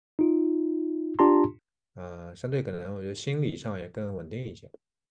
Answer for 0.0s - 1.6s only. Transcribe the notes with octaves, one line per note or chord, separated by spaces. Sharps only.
D#4 F4
D4 F4 G4 A5 A#5 C6